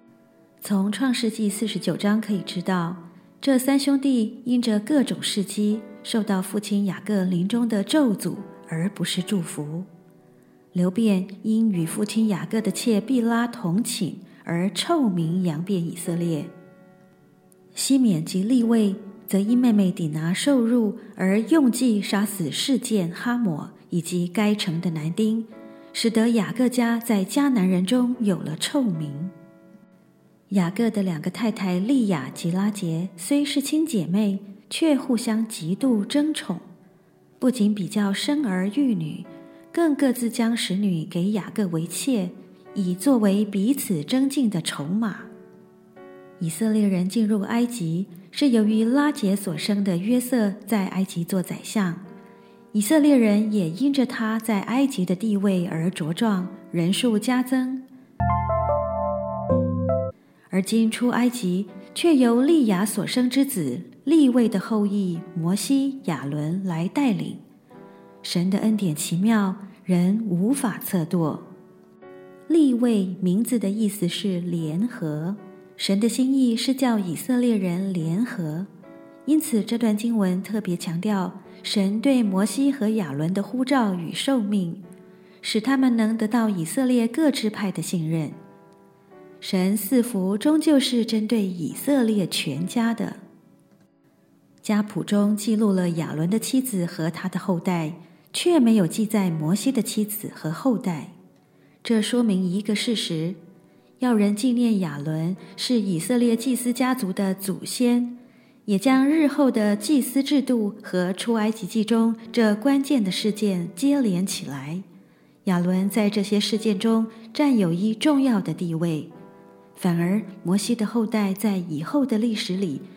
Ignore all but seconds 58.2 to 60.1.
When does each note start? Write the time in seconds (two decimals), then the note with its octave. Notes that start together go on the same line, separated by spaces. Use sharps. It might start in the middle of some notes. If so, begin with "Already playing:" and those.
Already playing: E2 B2 G3 F5 A5
58.30 C6
58.49 E5
58.69 D5
59.50 G2 F3 B3 C5
59.89 E5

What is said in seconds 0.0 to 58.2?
从创世记四十九章可以知道，这三兄弟因着各种事迹，受到父亲雅各临终的咒诅，而不是祝福。流便因与父亲雅各的妾毕拉同寝，而臭名扬遍以色列。西缅及利未则因妹妹底拿受辱，而用计杀死示剑哈抹以及该城的男丁，使得雅各家在迦南人中有了臭名。雅各的两个太太利亚及拉杰虽是亲姐妹，却互相极度争宠，不仅比较生儿育女。更各自将使女给雅各为妾，以作为彼此争竞的筹码。以色列人进入埃及，是由于拉杰所生的约瑟在埃及做宰相，以色列人也因着他在埃及的地位而茁壮，人数加增。